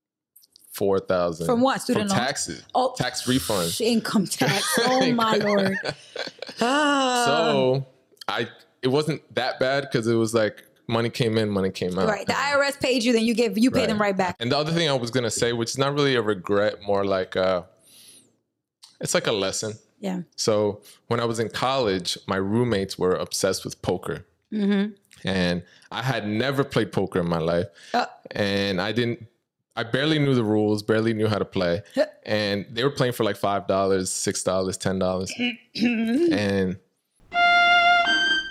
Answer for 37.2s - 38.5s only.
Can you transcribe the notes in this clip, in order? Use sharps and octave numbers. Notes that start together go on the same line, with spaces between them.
F5
G6